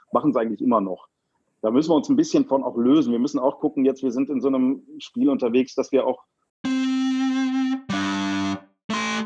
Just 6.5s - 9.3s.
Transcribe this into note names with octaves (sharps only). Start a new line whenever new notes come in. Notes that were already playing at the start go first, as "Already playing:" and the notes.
C4
G3 D4
A3 C6